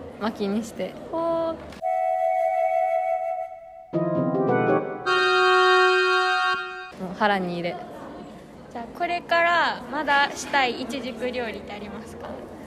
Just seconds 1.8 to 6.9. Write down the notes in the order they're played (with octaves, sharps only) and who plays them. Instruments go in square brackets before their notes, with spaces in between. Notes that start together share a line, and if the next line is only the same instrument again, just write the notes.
[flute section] E5 F#5
[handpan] D#3 F3 E4 F4 D#5
C#3 F3 B3 C4
G4
B2 G#3 A4 B4 F#5
D#4 G4 C#5
[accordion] F#4 D#6 F6 G6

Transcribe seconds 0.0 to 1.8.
ムの巻きにしてこもう